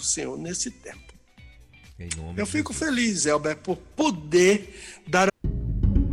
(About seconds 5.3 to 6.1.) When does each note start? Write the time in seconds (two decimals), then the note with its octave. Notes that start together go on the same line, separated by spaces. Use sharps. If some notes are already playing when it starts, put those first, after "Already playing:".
5.44 A#1
5.69 G1
5.83 G2
5.95 C#4